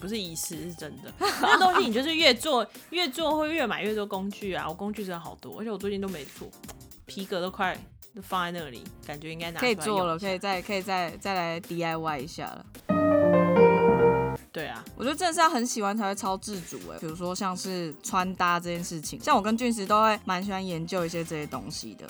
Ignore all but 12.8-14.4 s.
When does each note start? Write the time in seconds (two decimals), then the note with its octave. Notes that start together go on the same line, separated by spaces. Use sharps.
12.89 G2 D#5
13.11 D5
13.22 F3
13.33 C5
13.56 G3 A#4
13.77 A#4
13.88 C2
13.99 A#4